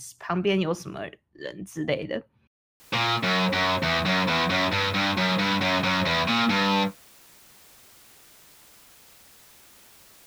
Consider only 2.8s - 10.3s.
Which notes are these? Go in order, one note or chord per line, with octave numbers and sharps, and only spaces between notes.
A#2
F#2
F#2
E2
F#2
E2
F#2
G2
G2
F#2
G2
F#2
F#2
E2
A#2
G2